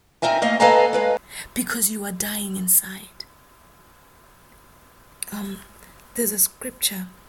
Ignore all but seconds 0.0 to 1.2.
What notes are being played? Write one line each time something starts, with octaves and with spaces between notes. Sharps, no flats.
C4 D#4 A#4 E5 G#5
A3 A#3 D#5 F5
A4 B4 D#5 F5 G#5 A#5
G#3 B4 F5